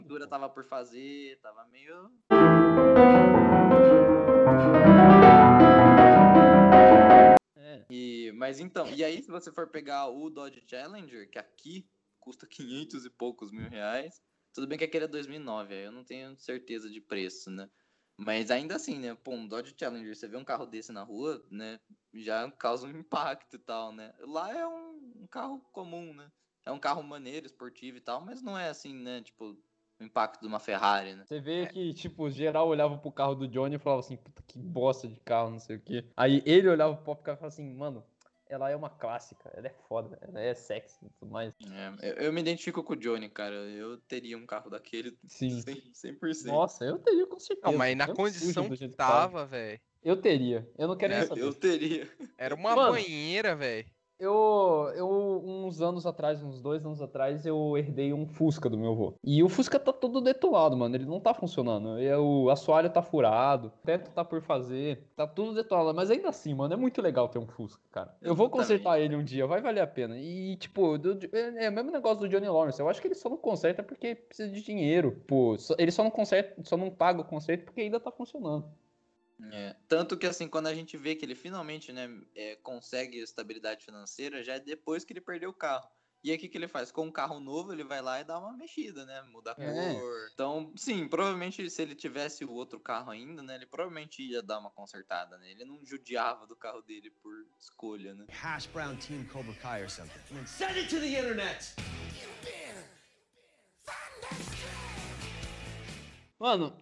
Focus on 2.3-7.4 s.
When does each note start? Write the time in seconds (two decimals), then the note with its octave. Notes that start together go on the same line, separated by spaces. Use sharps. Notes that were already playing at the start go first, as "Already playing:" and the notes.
Already playing: A3 E4 G4
2.40 E3
2.59 E3
2.77 C4
2.96 B3
3.15 F#3
3.34 A2
3.52 F#3
3.71 C4
3.91 D#3
4.09 D#3
4.28 C4
4.47 C3
4.65 D#3
4.74 D#4
4.84 G3 E4
4.98 F#4
5.04 G3
5.10 G4
5.21 B2 F#4 A4
5.40 B2
5.60 C4 E4
5.79 B2
5.85 E4
5.97 D#3 D#4 F#4
6.15 G3
6.35 C4 E4
6.53 G3
6.72 C4 D#4 F#4
6.91 A2 E4
7.09 C4 D#4 F#4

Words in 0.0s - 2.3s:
a pintura pô. tava por fazer, tava meio.